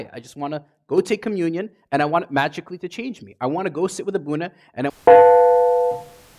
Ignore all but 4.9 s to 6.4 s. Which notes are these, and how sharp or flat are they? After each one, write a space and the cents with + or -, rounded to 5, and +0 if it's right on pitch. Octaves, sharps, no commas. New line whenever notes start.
B4 +0 F5 +0 A5 +0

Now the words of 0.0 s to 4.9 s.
it. I just want to go take communion, and I want it magically to change me. I want to go sit with a Abuna, and I